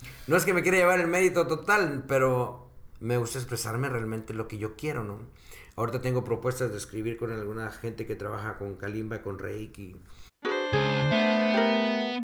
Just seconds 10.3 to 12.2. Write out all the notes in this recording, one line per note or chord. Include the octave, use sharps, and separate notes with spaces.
D4 F#4 G#4 B4 C5
C#2 G#4
A3 B3
G4 A#4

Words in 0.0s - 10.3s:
No es que me quiera llevar el mérito total, pero me gusta expresarme realmente lo que yo quiero, ¿no? Ahorita tengo propuestas de escribir con alguna gente que trabaja con Kalimba, con Reiki